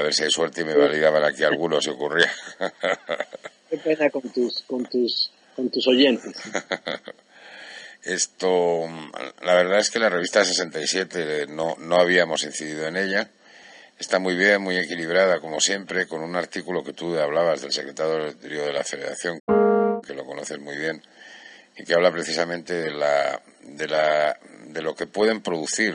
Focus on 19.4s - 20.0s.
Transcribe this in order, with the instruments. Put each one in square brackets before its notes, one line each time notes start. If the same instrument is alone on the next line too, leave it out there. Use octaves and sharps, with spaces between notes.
[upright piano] G#3 [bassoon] A#3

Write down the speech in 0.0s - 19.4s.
a ver si hay suerte y me validaban aquí algunos si ocurría. Qué pena con tus, con tus, con tus oyentes. Esto, la verdad es que la revista 67 no, no habíamos incidido en ella. Está muy bien, muy equilibrada, como siempre, con un artículo que tú hablabas del secretario de la Federación,